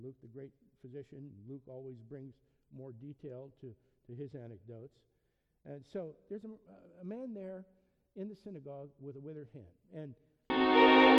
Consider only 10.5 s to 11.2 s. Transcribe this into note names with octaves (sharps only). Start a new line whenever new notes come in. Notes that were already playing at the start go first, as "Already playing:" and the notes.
Already playing: C4 D#4 F#4 A4
A#4